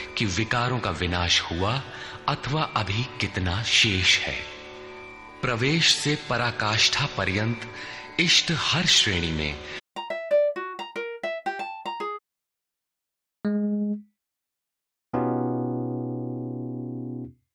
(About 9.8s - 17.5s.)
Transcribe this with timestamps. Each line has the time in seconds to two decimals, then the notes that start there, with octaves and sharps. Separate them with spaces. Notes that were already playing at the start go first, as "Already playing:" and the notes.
9.96 A#5
10.10 E5
10.31 D5
10.56 F#4
10.79 A#5
10.96 A#4
11.23 E5
11.46 G4
11.59 A5
11.86 A#5
12.00 G#4
13.45 G#3
15.13 B2 B3 C#4 D#4 F4 G4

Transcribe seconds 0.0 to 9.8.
कि विकारों का विनाश हुआ अथवा अभी कितना शेष है। प्रवेश से पराकाष्ठा पर्यंत इष्ट हर श्रेणी में